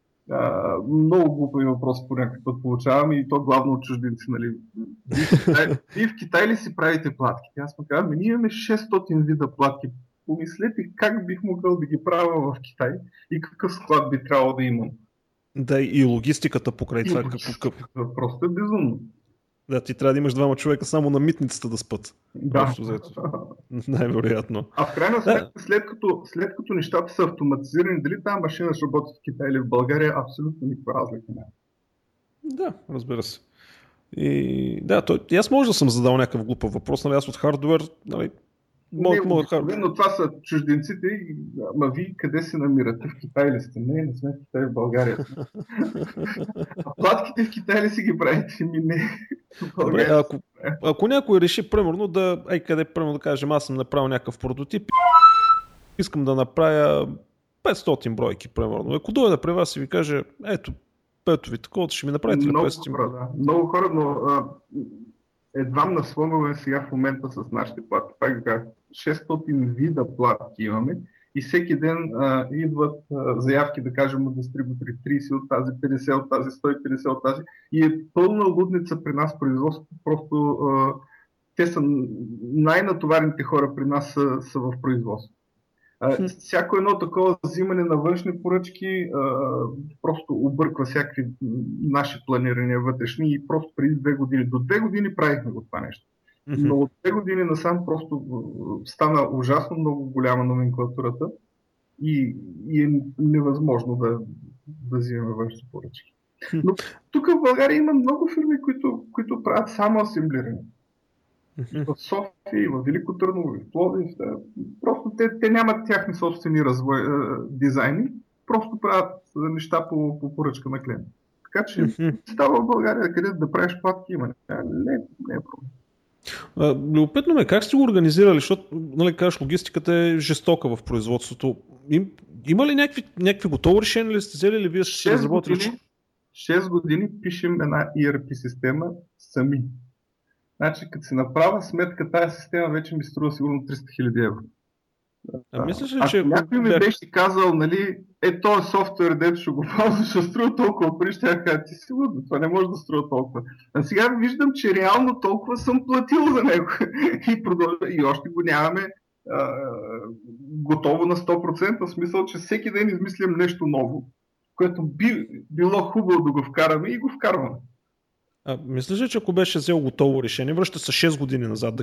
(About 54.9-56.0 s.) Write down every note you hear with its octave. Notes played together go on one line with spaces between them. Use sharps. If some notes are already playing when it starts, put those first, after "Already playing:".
C6
F5
B5
E6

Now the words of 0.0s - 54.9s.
а, много глупави въпроси по някакъв път получавам и то главно от чужденци. Нали. Вие, в Китай, вие в Китай ли си правите платки? Аз му казвам, ние имаме 600 вида платки помислете как бих могъл да ги правя в Китай и какъв склад би трябвало да имам. Да, и логистиката покрай това. Какъв... Просто е безумно. Да, ти трябва да имаш двама човека само на митницата да спът. Да. Най-вероятно. А в крайна сметка, да. след, като, след като нещата са автоматизирани, дали тази машина ще работи в Китай или в България, абсолютно никаква разлика няма. Да, разбира се. И да, той, аз може да съм задал някакъв глупав въпрос, нали, аз от хардвер, нали, Мог, мог, но това са чужденците. Ама вие къде се намирате? В Китай ли сте? Не, не сме в Китай, в България. а платките в Китай ли си ги правите? Ми не. Добре, ако, ако някой реши, примерно, да, ай къде, примерно, да кажем, аз съм направил някакъв прототип,